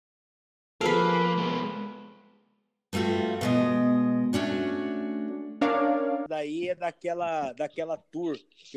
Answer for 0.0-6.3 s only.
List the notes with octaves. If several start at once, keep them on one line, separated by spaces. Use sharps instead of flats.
F3 A#3 G#4 A4 B4 F5
G#3 B3
G2 G3 A3 F4 F#4
B2 G#3 D#5
A3 C#4 D4 F#4
C#4 D4 A#4 C#5 D5 F5